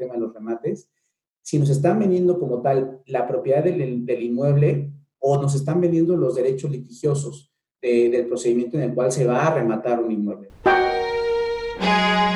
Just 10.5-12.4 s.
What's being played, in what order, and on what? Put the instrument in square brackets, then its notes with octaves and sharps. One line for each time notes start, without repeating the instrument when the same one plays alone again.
[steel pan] F#4 D#5 G5 [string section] A#4
[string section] F#3 G#3 G#4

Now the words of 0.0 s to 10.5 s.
tema de los remates. Si nos están vendiendo como tal la propiedad del, inmueble o nos están vendiendo los derechos litigiosos del procedimiento en el cual se va a rematar un inmueble,